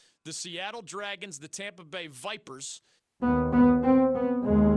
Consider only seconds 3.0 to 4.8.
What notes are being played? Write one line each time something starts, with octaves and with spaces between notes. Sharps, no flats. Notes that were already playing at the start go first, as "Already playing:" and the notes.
D#2 B3
B3
C4
B3
D#2 G#3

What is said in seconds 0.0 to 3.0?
the Seattle Dragons, the Tampa Bay Vipers,